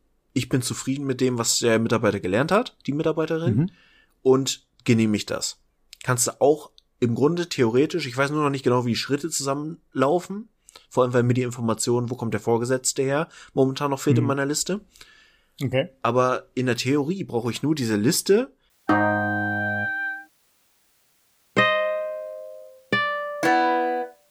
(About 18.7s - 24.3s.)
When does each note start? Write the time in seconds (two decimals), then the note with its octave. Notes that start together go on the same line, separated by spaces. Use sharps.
18.89 G#2 D#4 G5
21.57 C5 D#5
22.92 D5
23.43 B3 E4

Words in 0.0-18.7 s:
ich bin zufrieden mit dem, was der Mitarbeiter gelernt hat, die Mitarbeiterin, Mhm. und genehmigt das. Kannst du auch im Grunde theoretisch, ich weiß nur noch nicht genau, wie die Schritte zusammenlaufen, vor allem weil mir die Information, wo kommt der Vorgesetzte her, momentan noch fehlt in Mhm. meiner Liste. Okay. Aber in der Theorie brauche ich nur diese Liste,